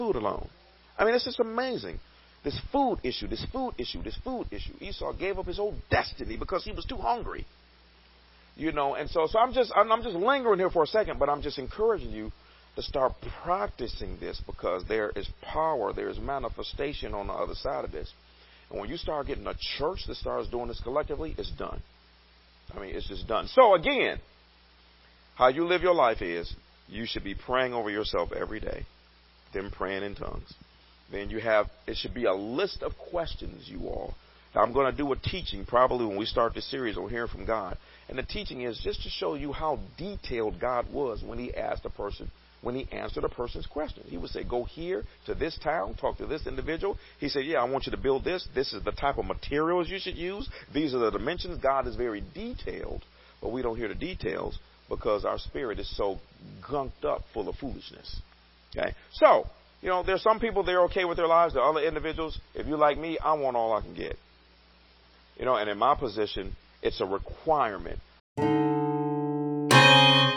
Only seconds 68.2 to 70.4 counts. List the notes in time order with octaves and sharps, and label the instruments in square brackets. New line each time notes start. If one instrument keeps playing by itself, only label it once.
[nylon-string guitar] D3 D#4
[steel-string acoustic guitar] C#3 [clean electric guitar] C4 [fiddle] D#5 G#5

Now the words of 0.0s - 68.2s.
food alone. I mean, it's just amazing. This food issue, this food issue, this food issue. Esau gave up his whole destiny because he was too hungry. You know, and so, so I'm just, I'm, I'm just lingering here for a second, but I'm just encouraging you to start practicing this because there is power, there is manifestation on the other side of this. And when you start getting a church that starts doing this collectively, it's done. I mean, it's just done. So again, how you live your life is you should be praying over yourself every day, then praying in tongues. Then you have, it should be a list of questions, you all. Now, I'm going to do a teaching probably when we start this series on hearing from God. And the teaching is just to show you how detailed God was when He asked a person, when He answered a person's question. He would say, Go here to this town, talk to this individual. He said, Yeah, I want you to build this. This is the type of materials you should use. These are the dimensions. God is very detailed, but we don't hear the details because our spirit is so gunked up full of foolishness. Okay? So, you know, there's some people they're okay with their lives. There are other individuals, if you like me, I want all I can get. You know, and in my position, it's a requirement